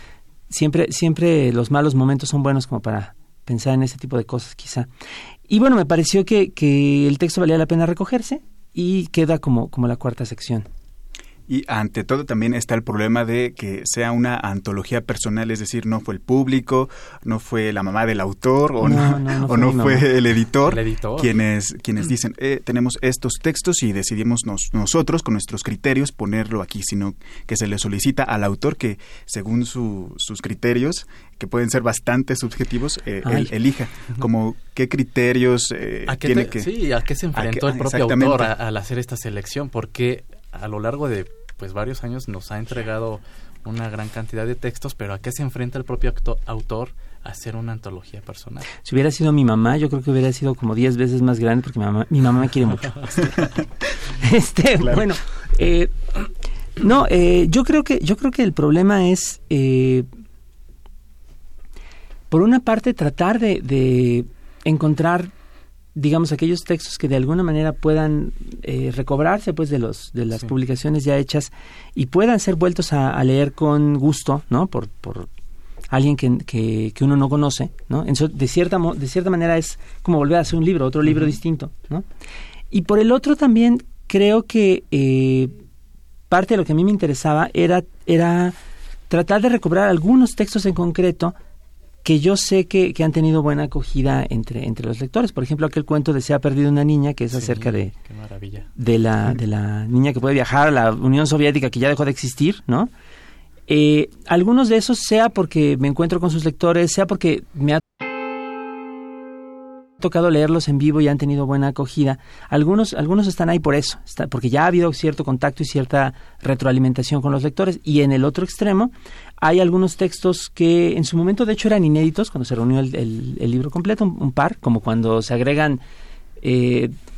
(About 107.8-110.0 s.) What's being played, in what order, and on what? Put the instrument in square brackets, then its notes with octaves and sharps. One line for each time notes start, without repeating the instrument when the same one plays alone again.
[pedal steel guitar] C4 G#4 A4 C5